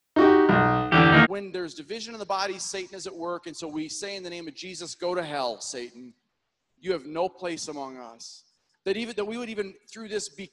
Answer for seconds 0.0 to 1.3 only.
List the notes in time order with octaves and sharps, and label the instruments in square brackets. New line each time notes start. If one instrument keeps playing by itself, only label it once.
[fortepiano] D#4 F#4 G4
B1
[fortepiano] E2 [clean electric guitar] D3 G4
[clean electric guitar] D#3 A#3 D#4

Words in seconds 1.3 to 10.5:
when there's division in the body, Satan is at work. And so we say in the name of Jesus, go to hell, Satan. You have no place among us. That even that we would even through this be